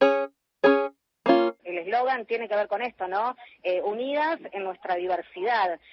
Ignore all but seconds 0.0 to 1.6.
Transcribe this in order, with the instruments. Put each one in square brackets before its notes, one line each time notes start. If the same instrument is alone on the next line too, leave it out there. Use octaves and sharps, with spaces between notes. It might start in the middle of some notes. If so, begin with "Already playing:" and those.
[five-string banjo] C#4 G#4 C#5
C#4 G#4 C#5
A#3 C#4 F4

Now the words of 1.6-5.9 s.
el eslogan tiene que ver con esto, ¿no? Eh, unidas en nuestra diversidad.